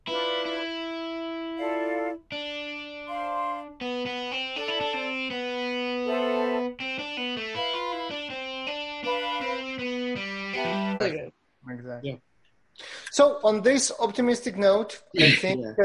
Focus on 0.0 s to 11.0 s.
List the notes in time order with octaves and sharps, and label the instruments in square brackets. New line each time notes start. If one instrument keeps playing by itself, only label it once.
[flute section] D4 F4 B4 [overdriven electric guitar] E4
[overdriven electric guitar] E4
[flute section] F4 A4 D5 F5
[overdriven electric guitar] D4
[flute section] C5 F5 C6
[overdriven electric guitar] B3
B3
C4
[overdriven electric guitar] D4 [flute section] A4 D5 A5
[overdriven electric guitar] E4
D4
C4
B3
[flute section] A4 C5 E5 A5
[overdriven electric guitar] C4
D4
B3
A3
[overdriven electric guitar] E4 [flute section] B4 F5 B5
[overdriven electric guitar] F4
E4
D4
C4
D4
[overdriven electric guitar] D4 [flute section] B4 F5 B5
[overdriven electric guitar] C4
B3
G3
[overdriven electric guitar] B3 [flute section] G4 B4 E5 A5
[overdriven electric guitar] F3
G3